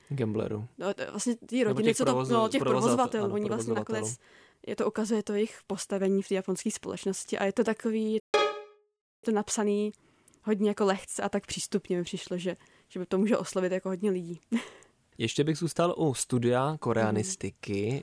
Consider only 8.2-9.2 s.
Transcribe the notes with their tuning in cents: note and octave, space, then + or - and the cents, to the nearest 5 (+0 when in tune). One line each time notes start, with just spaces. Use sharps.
G#4 +10 D5 +0 G#5 -10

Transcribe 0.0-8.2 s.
Gamblerů. No, vlastně ty rodiny, co to, no, těch provozovatelů, ano, oni vlastně nakonec, je to ukazuje to jejich postavení v té japonské společnosti a je to takový, je